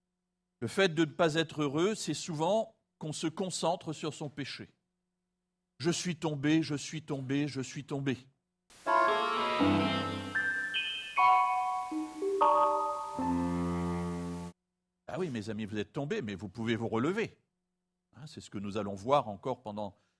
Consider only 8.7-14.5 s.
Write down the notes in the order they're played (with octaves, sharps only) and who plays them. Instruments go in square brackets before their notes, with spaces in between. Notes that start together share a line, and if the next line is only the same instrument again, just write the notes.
[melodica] F4 C#5 [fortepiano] E5 A5 B5
[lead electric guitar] A#3 [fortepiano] G#4 [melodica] A4
[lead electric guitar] B4 D#5
[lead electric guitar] E2 [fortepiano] G2 E3 D4
[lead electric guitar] C4
[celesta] G6 A6
D#7 E7 F#7 G7
F#5 B5 C#6 C#7 D#7
D#4
G4
D5 A5 A#5 C#6 D#6
[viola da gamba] F2 [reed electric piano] C4 A5